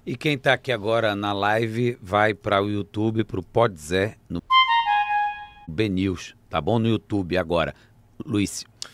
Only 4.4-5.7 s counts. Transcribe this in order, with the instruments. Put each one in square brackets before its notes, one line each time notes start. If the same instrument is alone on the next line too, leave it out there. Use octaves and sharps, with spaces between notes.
[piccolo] C6
A#5
G#5
G#5